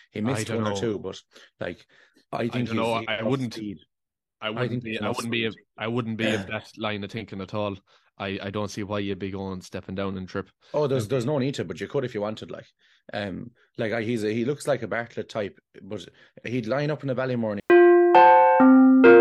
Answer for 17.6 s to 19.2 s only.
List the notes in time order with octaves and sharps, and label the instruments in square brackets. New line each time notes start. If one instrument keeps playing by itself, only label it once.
[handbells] F4
C5 F#5 A5
C4
F4 A#4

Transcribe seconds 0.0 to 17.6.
he missed one or two, but like I think don't know, I wouldn't-. I wouldn't think be. I wouldn't be. I wouldn't be of that line of thinking at all. I, I don't see why you'd be going stepping down and trip. Oh, there's there's no need to, but you could if you wanted. Like, um, like I, he's a, he looks like a Bartlett type, but he'd line up in a Ballymore and